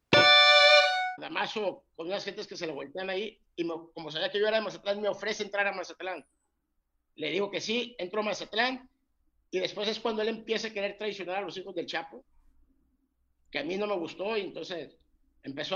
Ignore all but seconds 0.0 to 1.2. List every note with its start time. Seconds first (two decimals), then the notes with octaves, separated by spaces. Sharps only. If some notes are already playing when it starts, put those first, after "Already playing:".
0.14 D5 F#5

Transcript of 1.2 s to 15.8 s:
Damaso con unas gentes que se le voltean ahí. Y me- como sabía que yo era de Mazatlán, me ofrece entrar a Mazatlán. Le digo que sí, entro a Mazatlán. Y después es cuando él empieza a querer traicionar a los hijos del Chapo, que a mí no me gustó, y entonces empezó